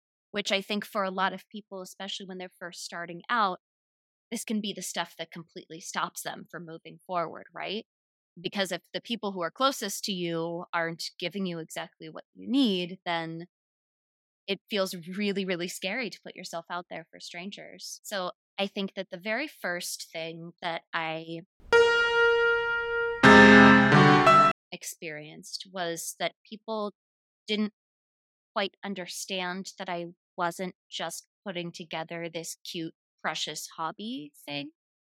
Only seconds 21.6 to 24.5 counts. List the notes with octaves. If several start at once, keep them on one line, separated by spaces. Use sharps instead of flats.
A#4
F2 C3 G#3 G6 A6
D3 G3 F#4
E5 E6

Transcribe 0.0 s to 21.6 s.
which I think for a lot of people, especially when they're first starting out, this can be the stuff that completely stops them from moving forward, right? because if the people who are closest to you aren't giving you exactly what you need, then it feels really, really scary to put yourself out there for strangers. So I think that the very first thing that I